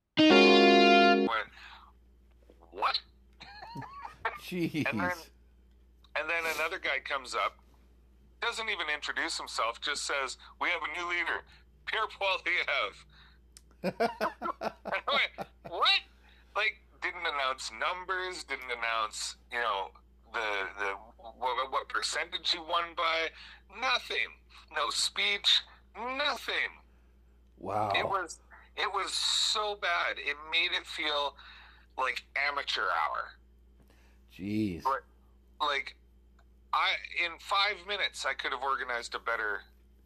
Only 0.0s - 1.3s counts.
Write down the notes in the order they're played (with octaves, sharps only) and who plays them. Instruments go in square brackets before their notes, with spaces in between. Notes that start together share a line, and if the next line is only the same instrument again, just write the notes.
[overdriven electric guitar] D#4
[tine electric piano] G#3 C#4 F#4 A#4 [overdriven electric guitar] F4